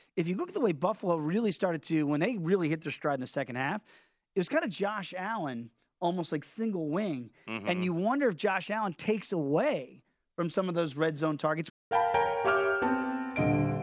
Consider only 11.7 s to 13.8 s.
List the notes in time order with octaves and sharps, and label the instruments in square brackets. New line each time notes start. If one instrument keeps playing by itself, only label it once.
[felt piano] A#4 F5 G5 A5 B5
A#4 C#5 G5 G#5 A#5
G4 C#5 E5 D6 F6 G6
B3 C4 A5
D#1 D3 D#5 D7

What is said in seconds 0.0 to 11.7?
If you look at the way Buffalo really started to, when they really hit their stride in the second half, it was kind of Josh Allen, almost like single wing. Mm-hmm. And you wonder if Josh Allen takes away from some of those red zone targets